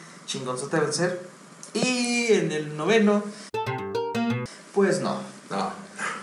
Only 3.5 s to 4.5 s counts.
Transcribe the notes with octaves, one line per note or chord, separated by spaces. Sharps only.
A4
C3
G2
A#4
A#3
B2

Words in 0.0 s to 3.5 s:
chingonzote a vencer. Y en el noveno,